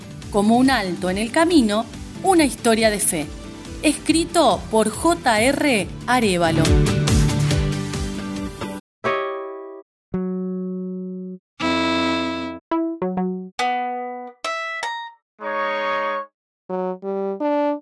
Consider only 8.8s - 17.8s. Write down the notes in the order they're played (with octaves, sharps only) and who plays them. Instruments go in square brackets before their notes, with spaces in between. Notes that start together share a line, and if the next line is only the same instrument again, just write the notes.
[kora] E4 G4 C#5 D#5
[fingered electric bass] F#3
[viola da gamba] F2 E4
[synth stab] E4
F#3
F#3
[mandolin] B3
E5
A#5
[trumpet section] G#3 D#4 C#5 C#6
[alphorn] F#3
G3
D4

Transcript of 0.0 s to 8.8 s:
como un alto en el camino, una historia de fe. Escrito por J.R. Arevalo.